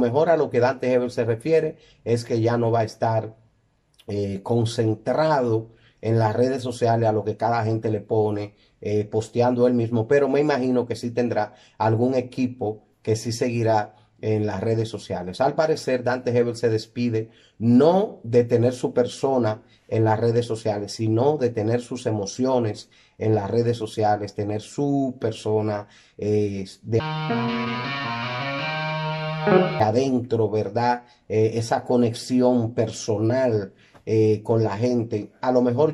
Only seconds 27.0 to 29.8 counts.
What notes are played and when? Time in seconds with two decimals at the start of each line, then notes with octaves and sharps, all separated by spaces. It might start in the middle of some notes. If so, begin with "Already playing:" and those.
Already playing: D#3
27.29 B2 A#3
27.48 B2
27.67 B2
27.84 C#3
28.04 A#2
28.22 B2
28.40 C#3
28.59 D#3
29.47 G#3
29.51 F#3